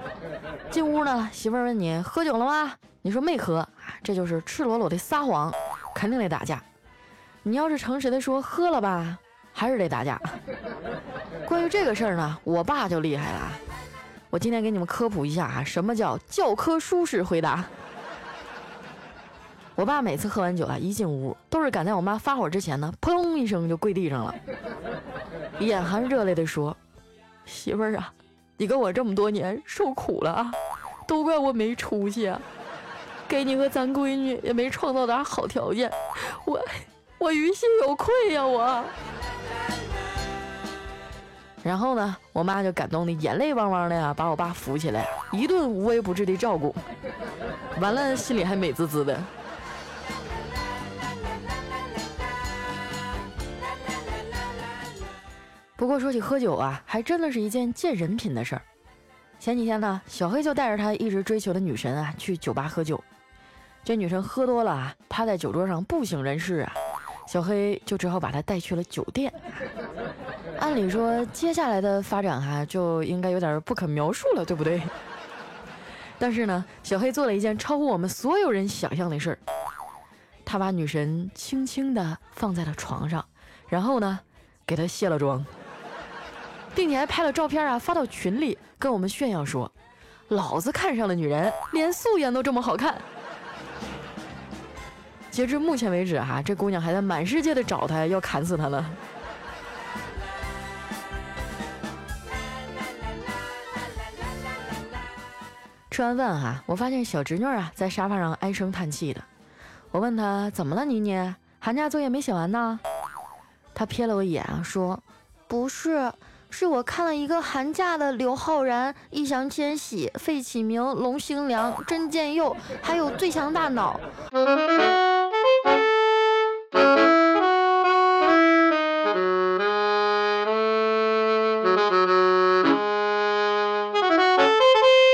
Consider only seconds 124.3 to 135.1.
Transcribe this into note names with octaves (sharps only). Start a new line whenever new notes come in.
C4
C#4
D#4
E4
A3 D#4 F#4
A4
C5
C#4 F#4 A4
F#3 A3 C#4
A3 C#4 E4
G#4
F#4
F#4
D#4
E4
D#4
G#3
F#3
G#3
A3
F#3
G#3
F#3
F#3
C#3 E3 G#3
G#4
F#4
E4
F#4
C#4 F#4 A4
C5
A4
C5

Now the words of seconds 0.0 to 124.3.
进屋呢，媳妇儿问你喝酒了吗？你说没喝，这就是赤裸裸的撒谎，肯定得打架。你要是诚实的说喝了吧，还是得打架。关于这个事儿呢，我爸就厉害了。我今天给你们科普一下啊，什么叫教科书式回答。我爸每次喝完酒啊，一进屋都是赶在我妈发火之前呢，砰一声就跪地上了，眼含热泪地说：“媳妇儿啊，你跟我这么多年受苦了啊，都怪我没出息啊，给你和咱闺女也没创造点好条件，我我于心有愧呀我。”然后呢，我妈就感动的眼泪汪汪的呀，把我爸扶起来，一顿无微不至的照顾，完了心里还美滋滋的。不过说起喝酒啊，还真的是一件见人品的事儿。前几天呢，小黑就带着他一直追求的女神啊去酒吧喝酒。这女神喝多了啊，趴在酒桌上不省人事啊，小黑就只好把她带去了酒店。按理说，接下来的发展哈就应该有点不可描述了，对不对？但是呢，小黑做了一件超乎我们所有人想象的事儿，他把女神轻轻地放在了床上，然后呢，给她卸了妆。并且还拍了照片啊，发到群里跟我们炫耀说：“老子看上了女人，连素颜都这么好看。”截至目前为止哈，这姑娘还在满世界的找他，要砍死他呢。吃完饭哈，我发现小侄女啊在沙发上唉声叹气的。我问她怎么了，妮妮？寒假作业没写完呢？她瞥了我一眼啊，说：“不是。”是我看了一个寒假的刘昊然、易烊千玺、费启鸣、龙星良、甄建佑，还有最强大脑。